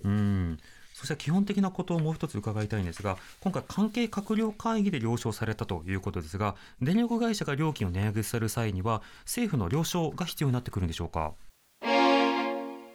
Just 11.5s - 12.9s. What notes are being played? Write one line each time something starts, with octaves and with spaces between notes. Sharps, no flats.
A#3 C#4 F4